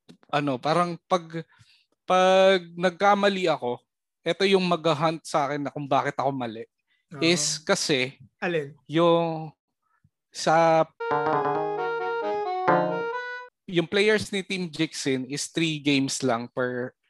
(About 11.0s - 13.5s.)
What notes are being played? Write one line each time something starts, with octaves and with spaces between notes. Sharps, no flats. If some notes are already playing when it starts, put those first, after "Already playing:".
Already playing: A#4
D3
D#3
D3 G#4
D3
D#3
F#4 A#4
F#4 A#4
D#4 G#4
F#4
D3 F3 D#4
A#4
B4